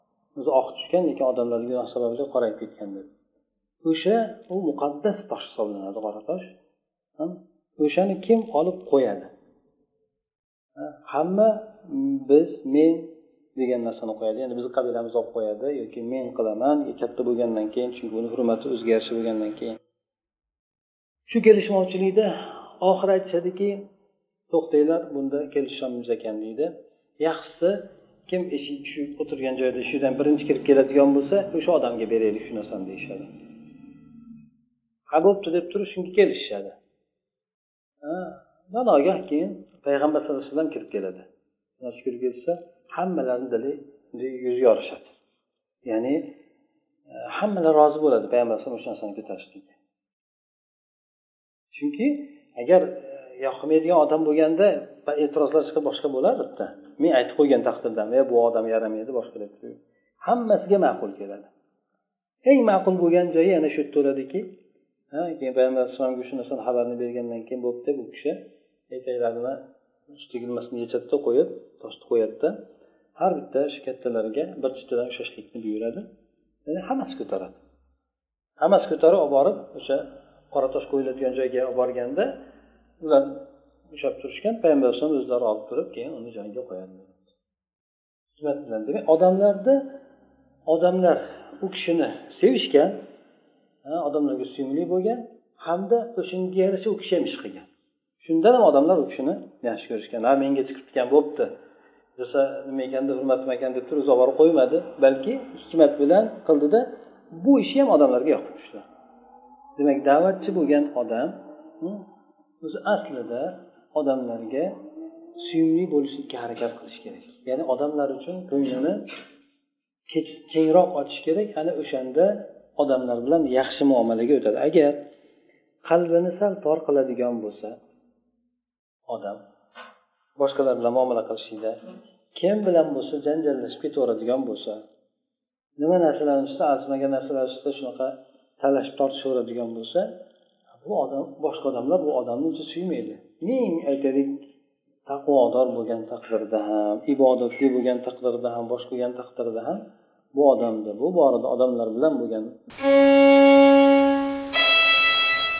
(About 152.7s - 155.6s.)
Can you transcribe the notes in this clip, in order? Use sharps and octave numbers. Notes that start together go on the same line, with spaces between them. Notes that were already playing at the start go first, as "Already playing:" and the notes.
C#4
E5